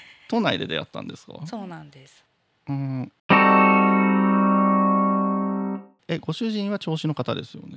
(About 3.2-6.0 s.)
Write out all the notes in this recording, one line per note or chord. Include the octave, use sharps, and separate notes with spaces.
G3 C4 D#4 F#4 A4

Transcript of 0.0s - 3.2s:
都内で出会ったんですか？そうなんです。うん。